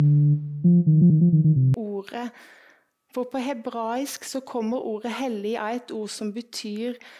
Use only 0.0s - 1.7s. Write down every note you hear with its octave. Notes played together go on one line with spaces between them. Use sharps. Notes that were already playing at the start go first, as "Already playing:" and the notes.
Already playing: D3
F3
D#3
F3
D#3
F3
D#3
D#3
C3